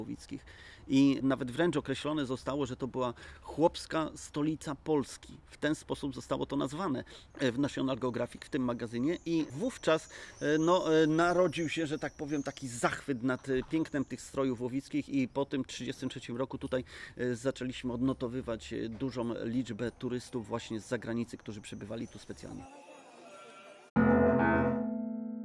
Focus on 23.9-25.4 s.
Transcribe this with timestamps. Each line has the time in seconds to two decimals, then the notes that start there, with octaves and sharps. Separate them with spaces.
23.96 F1 A3 B3
24.11 F1
24.25 C3
24.39 E2
24.53 F1